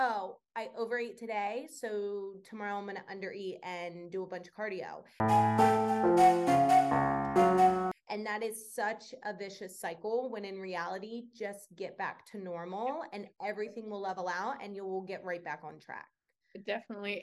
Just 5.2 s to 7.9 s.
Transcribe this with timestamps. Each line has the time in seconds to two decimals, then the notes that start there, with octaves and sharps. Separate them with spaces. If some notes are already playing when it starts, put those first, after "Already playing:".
Already playing: A2
5.29 G#5
5.59 A3 G5
5.88 G5
6.04 F3
6.18 F#5
6.47 C#3 F5
6.69 F#5
6.91 C#2
7.36 F#3 F5
7.58 F#5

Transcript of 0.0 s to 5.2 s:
oh, I overate today. So tomorrow I'm going to undereat and do a bunch of cardio.